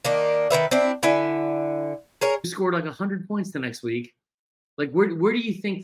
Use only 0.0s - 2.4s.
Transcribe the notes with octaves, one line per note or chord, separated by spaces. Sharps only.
D#3 A#3 D4
D#3 G3 B4 E5
C4 D4 E4
D3 E4 E5 G#5
G#4 A#4 C#5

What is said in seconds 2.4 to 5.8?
scored like hundred points the next week. Like where where do you think